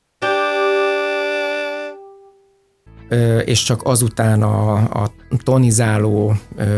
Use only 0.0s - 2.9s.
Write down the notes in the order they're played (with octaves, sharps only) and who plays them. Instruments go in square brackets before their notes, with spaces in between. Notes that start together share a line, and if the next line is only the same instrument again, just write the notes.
[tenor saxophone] D4 [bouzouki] G4